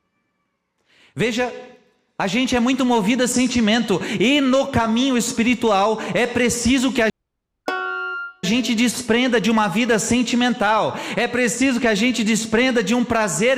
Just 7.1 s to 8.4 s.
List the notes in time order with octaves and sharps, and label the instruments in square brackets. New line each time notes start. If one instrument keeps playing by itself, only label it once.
[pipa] F#4 [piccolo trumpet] F6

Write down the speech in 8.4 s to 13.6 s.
gente desprenda de uma vida sentimental, é preciso que a gente desprenda de um prazer